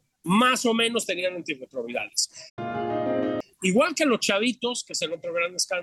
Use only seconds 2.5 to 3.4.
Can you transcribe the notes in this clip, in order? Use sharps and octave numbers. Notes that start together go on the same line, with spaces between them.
A#2 G#3 F4
G#4
D#4
C4
D#4